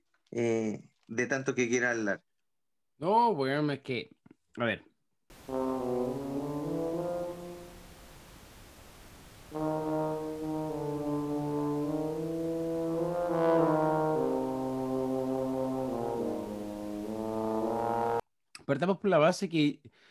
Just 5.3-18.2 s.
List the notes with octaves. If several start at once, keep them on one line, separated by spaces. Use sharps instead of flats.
C3
B2
C#3
D3
E3
F3
D#3
D#3
D#3
D3
D3
D3
D#3
E3
F3
E3
D#3
C3
A#2
G#2
G#2
A2
A#2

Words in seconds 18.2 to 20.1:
partamos por la base que